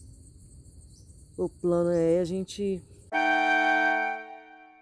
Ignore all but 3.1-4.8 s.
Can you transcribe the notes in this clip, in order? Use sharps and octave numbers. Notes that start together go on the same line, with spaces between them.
A3 D#4 F#5 G5